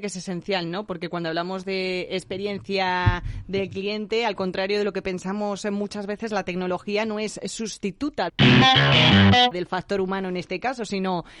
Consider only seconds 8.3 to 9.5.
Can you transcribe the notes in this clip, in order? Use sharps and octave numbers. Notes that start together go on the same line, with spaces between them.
C#2 B2
C4
C#2
B2 D#3
G2
B3